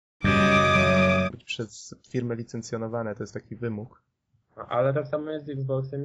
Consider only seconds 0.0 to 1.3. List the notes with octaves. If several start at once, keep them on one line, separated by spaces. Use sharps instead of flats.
F#2 C#3 G3 F#4 D#5 D6 D#6
F#3 C#5 E5